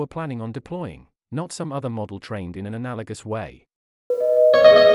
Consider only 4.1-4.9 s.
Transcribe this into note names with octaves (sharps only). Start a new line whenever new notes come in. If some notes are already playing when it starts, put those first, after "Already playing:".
Already playing: B4
D#5
D#5
B4 C#5
D#5
G#4
D#5